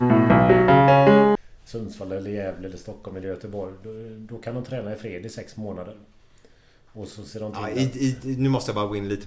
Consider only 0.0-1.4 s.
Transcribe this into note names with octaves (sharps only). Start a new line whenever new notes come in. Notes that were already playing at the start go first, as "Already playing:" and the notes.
Already playing: B2
A2
B1
F#3
C#3
C#4
G#3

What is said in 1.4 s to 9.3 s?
Sundsvall eller Gävle eller Stockholm eller Göteborg. Då, då kan de träna i fred i sex månader. Och så ser de till Ja, i, i, nu måste jag bara gå in lite.